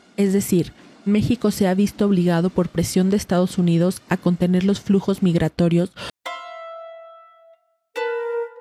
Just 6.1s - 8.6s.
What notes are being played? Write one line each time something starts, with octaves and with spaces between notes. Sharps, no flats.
E5 F5 C6
A#4 B4 A5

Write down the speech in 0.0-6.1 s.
Es decir, México se ha visto obligado por presión de Estados Unidos a contener los flujos migratorios